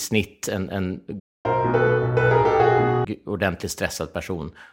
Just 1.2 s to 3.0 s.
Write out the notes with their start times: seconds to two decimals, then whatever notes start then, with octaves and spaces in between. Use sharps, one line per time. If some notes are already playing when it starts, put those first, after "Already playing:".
1.45 B1 A#4 C5
1.64 B2
1.74 A4 B4
1.84 B2
2.02 B1
2.17 B1 A4 B4
2.31 G#4 A#4
2.40 B1 G4 A4
2.59 B1 F#4 G#4
2.78 B2